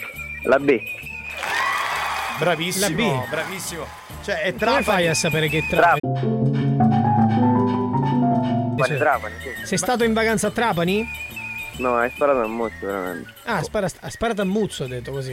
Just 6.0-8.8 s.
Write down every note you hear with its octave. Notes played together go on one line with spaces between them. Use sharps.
C3 F5
A3
C#3
C#3
A2 F#5
G5
A2
G#5
A2 G5
G5
B3
A5
G3 B5
G3 B5
C#3 A#5
A5
B3
F5
A#2 E5
A#2 F5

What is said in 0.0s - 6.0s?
La B. Bravissimo, La B. bravissimo. Cioè, è Come Trapani. fai a sapere che è Trapani?